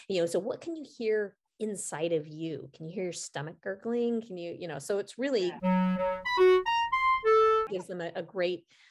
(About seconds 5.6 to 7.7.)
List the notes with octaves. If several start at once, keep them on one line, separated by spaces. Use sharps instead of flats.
F#3
F#3
B5
F#4
A#5
C6
A4